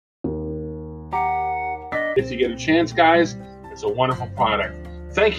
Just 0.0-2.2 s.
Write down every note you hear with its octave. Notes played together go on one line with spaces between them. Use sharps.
D#2
G4 F#5 A#5
D4 D#5 A6 B6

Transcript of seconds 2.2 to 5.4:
if you get a chance, guys. It's a wonderful product. Thank